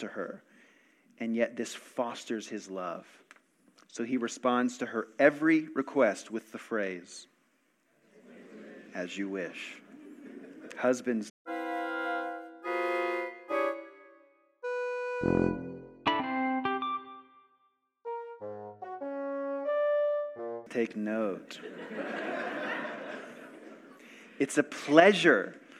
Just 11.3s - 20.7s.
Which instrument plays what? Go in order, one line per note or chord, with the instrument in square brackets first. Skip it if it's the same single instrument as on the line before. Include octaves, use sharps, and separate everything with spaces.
[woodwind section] C4 E4 B4 F5
A#3 F4 F#4 G#4 B4 C5
D4 E4 G4 G#4 C#5
[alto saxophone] B4
[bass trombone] F1
[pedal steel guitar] D4 E4 A4 B5
C4 C5
G4
D6
[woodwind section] A#4
G#2
F#4
C#4
D5
A#2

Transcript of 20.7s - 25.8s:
take note. it's a pleasure